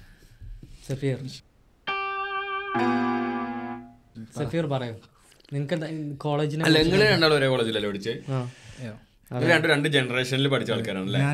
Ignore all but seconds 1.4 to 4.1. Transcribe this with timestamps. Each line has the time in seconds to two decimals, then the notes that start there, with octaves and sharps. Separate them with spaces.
1.88 G4
2.74 A#2 B3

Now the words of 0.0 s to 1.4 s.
സഫീർ